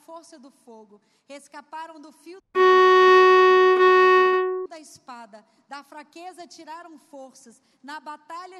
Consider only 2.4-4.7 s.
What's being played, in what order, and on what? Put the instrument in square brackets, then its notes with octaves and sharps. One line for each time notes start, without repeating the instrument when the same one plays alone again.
[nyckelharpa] F#4
F#4